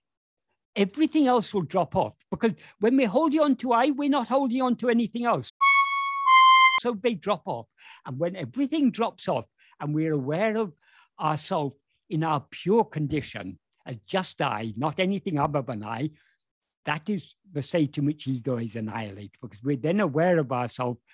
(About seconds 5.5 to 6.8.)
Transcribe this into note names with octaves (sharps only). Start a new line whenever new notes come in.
C#6
C6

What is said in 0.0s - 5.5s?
everything else will drop off. Because when we're holding on to I, we're not holding on to anything else.